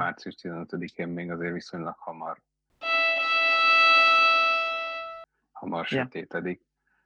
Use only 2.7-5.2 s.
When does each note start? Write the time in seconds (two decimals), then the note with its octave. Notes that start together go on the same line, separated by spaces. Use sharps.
2.84 E5
3.22 E5